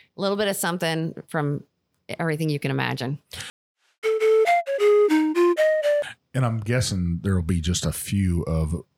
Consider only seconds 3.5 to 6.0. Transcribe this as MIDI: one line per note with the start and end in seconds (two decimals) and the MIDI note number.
4.04 4.19 69
4.20 4.45 69
4.46 4.59 77
4.67 4.79 73
4.79 5.08 68
5.09 5.32 63
5.35 5.52 65
5.57 5.81 75
5.83 6.00 74